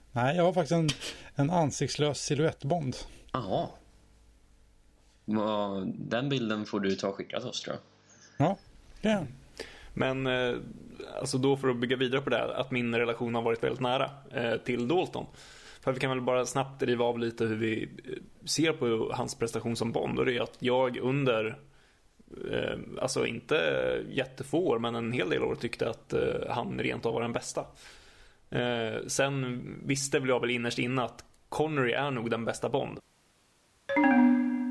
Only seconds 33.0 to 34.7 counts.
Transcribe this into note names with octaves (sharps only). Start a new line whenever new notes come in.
C#5
D4
C4
B3
D4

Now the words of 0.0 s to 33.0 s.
Nej, jag har faktiskt en, en ansiktslös siluettbond. Jaha. Den bilden får du ta och skicka till oss tror jag. Ja, ja. Men eh, alltså då för att bygga vidare på det här, att min relation har varit väldigt nära eh, till Dalton. För vi kan väl bara snabbt riva av lite hur vi eh, ser på hans prestation som Bond. Och det är att jag under, alltså inte jättefå år, men en hel del år tyckte att han rent av var den bästa. Eh, sen visste väl jag väl innerst inne att Connery är nog den bästa Bond.